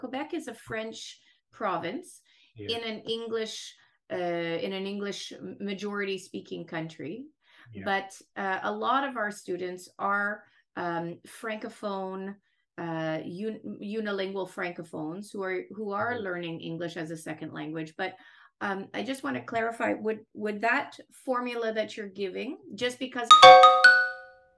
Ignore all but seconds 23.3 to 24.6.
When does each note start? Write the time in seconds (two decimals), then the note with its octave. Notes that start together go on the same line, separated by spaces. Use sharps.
23.31 D#6
23.43 C5 F#5 C#6
23.63 D#6
23.84 F#6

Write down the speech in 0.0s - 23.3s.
Quebec is a French province yeah. in an English uh, in an English majority speaking country, yeah. but uh, a lot of our students are um, francophone. Uh, un- unilingual francophones who are who are mm-hmm. learning English as a second language, but um, I just want to clarify would would that formula that you're giving just because